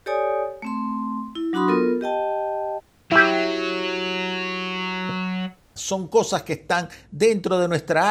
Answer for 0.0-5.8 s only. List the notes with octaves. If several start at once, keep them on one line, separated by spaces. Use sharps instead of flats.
G4 A4 C#5 D5 G#5 D#6
A3 C4 C6
E4
F#3 D4 F#4 B5 C6 D#6
B3 F4 A4 A#4
G4 D#5 G5 A5
F#3 E4 G4